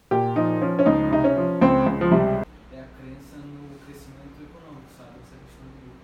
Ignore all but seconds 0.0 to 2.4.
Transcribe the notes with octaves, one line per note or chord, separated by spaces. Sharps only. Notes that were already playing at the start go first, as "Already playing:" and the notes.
A#2 G4
F3 D#4
F3 C#4
C#4
C#2 D#4
C3 D#4
C#4
F3
C#2 C4
C#2
F3
C3 G3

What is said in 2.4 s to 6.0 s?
é a crença no crescimento econômico, sabe? Essa questão do lucro.